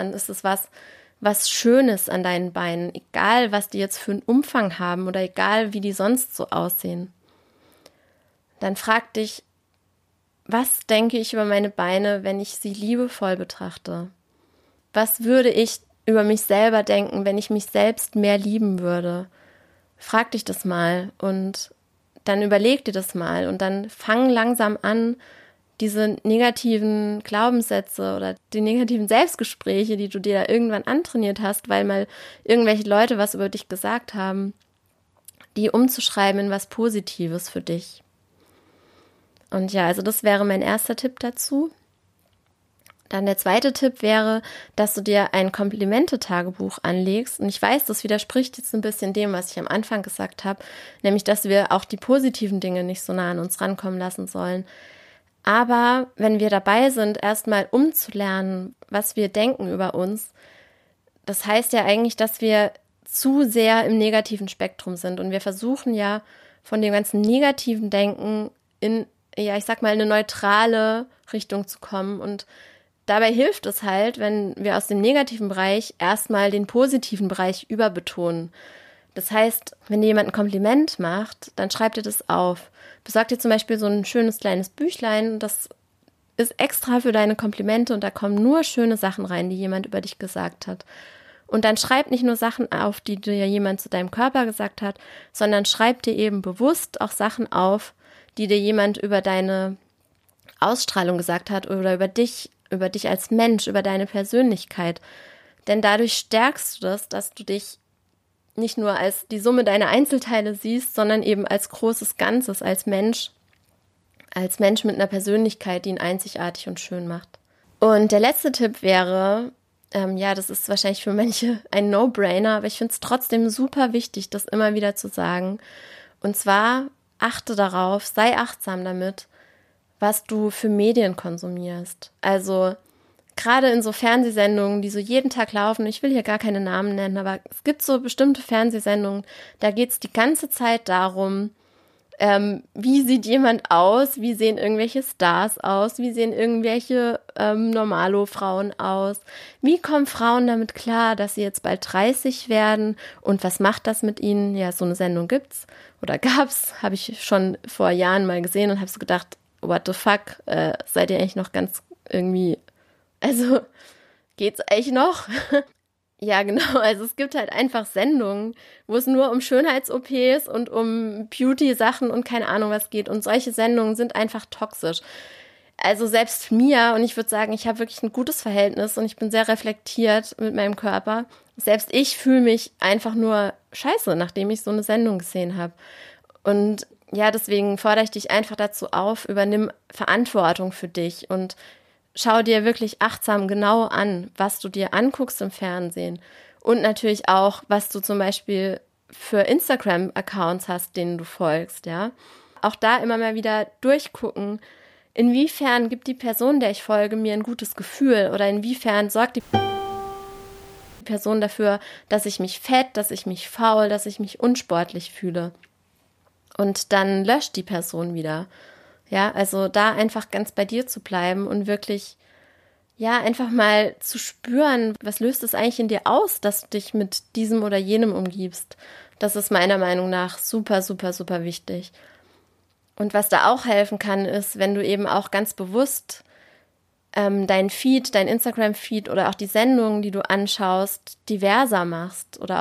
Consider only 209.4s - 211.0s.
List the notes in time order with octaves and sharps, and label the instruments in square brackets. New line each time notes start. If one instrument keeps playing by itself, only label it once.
[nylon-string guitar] G4 G5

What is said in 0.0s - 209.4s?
Dann ist es was, was Schönes an deinen Beinen, egal was die jetzt für einen Umfang haben oder egal wie die sonst so aussehen. Dann frag dich, was denke ich über meine Beine, wenn ich sie liebevoll betrachte? Was würde ich über mich selber denken, wenn ich mich selbst mehr lieben würde? Frag dich das mal und dann überleg dir das mal und dann fang langsam an, diese negativen Glaubenssätze oder die negativen Selbstgespräche, die du dir da irgendwann antrainiert hast, weil mal irgendwelche Leute was über dich gesagt haben, die umzuschreiben in was Positives für dich. Und ja, also das wäre mein erster Tipp dazu. Dann der zweite Tipp wäre, dass du dir ein Komplimente-Tagebuch anlegst. Und ich weiß, das widerspricht jetzt ein bisschen dem, was ich am Anfang gesagt habe, nämlich, dass wir auch die positiven Dinge nicht so nah an uns rankommen lassen sollen. Aber wenn wir dabei sind, erstmal umzulernen, was wir denken über uns, das heißt ja eigentlich, dass wir zu sehr im negativen Spektrum sind. Und wir versuchen ja von dem ganzen negativen Denken in, ja, ich sag mal, eine neutrale Richtung zu kommen. Und dabei hilft es halt, wenn wir aus dem negativen Bereich erstmal den positiven Bereich überbetonen. Das heißt, wenn dir jemand ein Kompliment macht, dann schreib dir das auf. Besorg dir zum Beispiel so ein schönes kleines Büchlein, das ist extra für deine Komplimente und da kommen nur schöne Sachen rein, die jemand über dich gesagt hat. Und dann schreib nicht nur Sachen auf, die dir jemand zu deinem Körper gesagt hat, sondern schreib dir eben bewusst auch Sachen auf, die dir jemand über deine Ausstrahlung gesagt hat oder über dich, über dich als Mensch, über deine Persönlichkeit. Denn dadurch stärkst du das, dass du dich nicht nur als die Summe deiner Einzelteile siehst, sondern eben als großes Ganzes, als Mensch, als Mensch mit einer Persönlichkeit, die ihn einzigartig und schön macht. Und der letzte Tipp wäre, ähm, ja, das ist wahrscheinlich für manche ein No-Brainer, aber ich finde es trotzdem super wichtig, das immer wieder zu sagen. Und zwar achte darauf, sei achtsam damit, was du für Medien konsumierst. Also gerade in so Fernsehsendungen, die so jeden Tag laufen, ich will hier gar keine Namen nennen, aber es gibt so bestimmte Fernsehsendungen, da geht es die ganze Zeit darum, ähm, wie sieht jemand aus, wie sehen irgendwelche Stars aus, wie sehen irgendwelche ähm, Normalo-Frauen aus, wie kommen Frauen damit klar, dass sie jetzt bald 30 werden und was macht das mit ihnen? Ja, so eine Sendung gibt's oder gab's, habe ich schon vor Jahren mal gesehen und habe so gedacht, what the fuck, äh, seid ihr eigentlich noch ganz irgendwie also, geht's eigentlich noch? ja, genau. Also es gibt halt einfach Sendungen, wo es nur um Schönheits-OPs und um Beauty-Sachen und keine Ahnung was geht. Und solche Sendungen sind einfach toxisch. Also selbst mir, und ich würde sagen, ich habe wirklich ein gutes Verhältnis und ich bin sehr reflektiert mit meinem Körper. Selbst ich fühle mich einfach nur scheiße, nachdem ich so eine Sendung gesehen habe. Und ja, deswegen fordere ich dich einfach dazu auf, übernimm Verantwortung für dich und schau dir wirklich achtsam genau an, was du dir anguckst im Fernsehen und natürlich auch, was du zum Beispiel für Instagram-Accounts hast, denen du folgst, ja. Auch da immer mal wieder durchgucken, inwiefern gibt die Person, der ich folge, mir ein gutes Gefühl oder inwiefern sorgt die